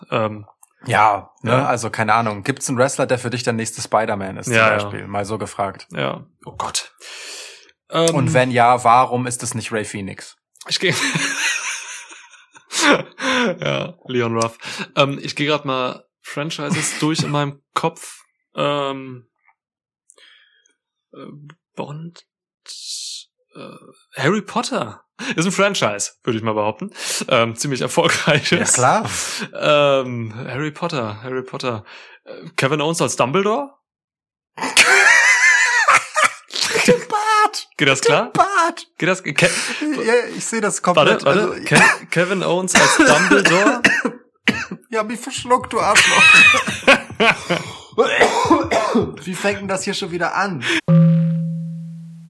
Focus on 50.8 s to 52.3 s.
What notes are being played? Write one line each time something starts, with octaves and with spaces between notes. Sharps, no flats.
E3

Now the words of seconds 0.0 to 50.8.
Ähm, Ja, ne? Ja. also keine Ahnung. Gibt's einen Wrestler, der für dich der nächste Spider-Man ist, Ja, ja. zum Beispiel? Mal so gefragt. ja. Oh Gott. Ähm, Und wenn ja, warum ist es nicht Ray Phoenix? Ich gehe. ja, Leon Ruff. Ähm, ich gehe gerade mal Franchises durch in meinem Kopf. Ähm, äh, Bond. Äh, Harry Potter. Ist ein Franchise, würde ich mal behaupten. Ähm, ziemlich erfolgreiches. klar. Ähm, Harry Potter, Harry Potter. Äh, Kevin Owens als Dumbledore? Bart! Geht das klar? Bart! Geht das? Ke Ja, ich sehe das komplett. warte, warte. Also, Ke Kevin Owens als Dumbledore? Ja, mich verschluckt, du Arschloch. Wie fängt denn das hier schon wieder an?